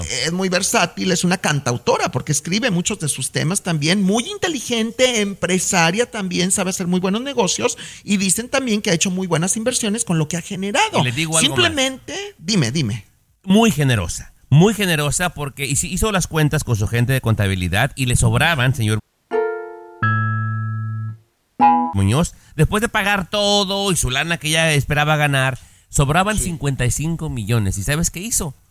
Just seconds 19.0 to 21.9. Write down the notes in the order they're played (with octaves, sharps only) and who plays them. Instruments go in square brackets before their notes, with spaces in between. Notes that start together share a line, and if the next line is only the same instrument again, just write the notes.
[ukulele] F4 A4 A#4
[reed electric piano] A2 E6 G#6
[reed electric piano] B3 [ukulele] E4 G#5 B5